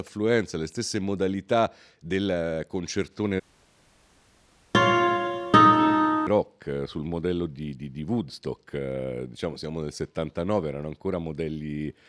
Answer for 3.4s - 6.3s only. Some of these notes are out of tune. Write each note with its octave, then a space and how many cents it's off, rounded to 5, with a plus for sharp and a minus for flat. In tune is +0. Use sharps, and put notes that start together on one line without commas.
F4 +0 C#5 +5
D#4 +0 A4 +0